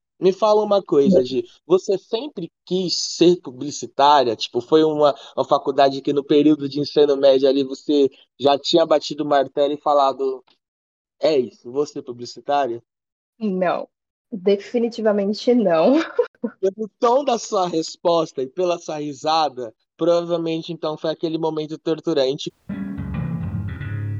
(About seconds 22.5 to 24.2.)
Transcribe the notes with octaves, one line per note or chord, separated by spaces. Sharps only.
G3 A3 B3 C#4
C#2 F#2 C#3
C3 E3 A3 A#3
F#1 F2 G#2 F3
E2 C3
G#2 C#3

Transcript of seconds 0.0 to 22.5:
Me fala uma coisa, Gi, você sempre quis ser publicitária? Tipo, foi uma, uma faculdade que no período de ensino médio ali você já tinha batido o martelo e falado, é isso, vou ser publicitária? Não. Definitivamente não. Pelo tom da sua resposta e pela sua risada, provavelmente então foi aquele momento torturante